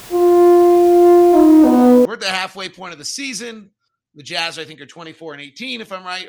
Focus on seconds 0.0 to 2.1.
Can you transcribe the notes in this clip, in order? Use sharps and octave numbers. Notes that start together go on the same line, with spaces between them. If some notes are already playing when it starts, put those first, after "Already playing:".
F4
D#4
B3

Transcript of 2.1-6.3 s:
We're at the halfway point of the season. The Jazz, I think, are 24 and 18, if I'm right.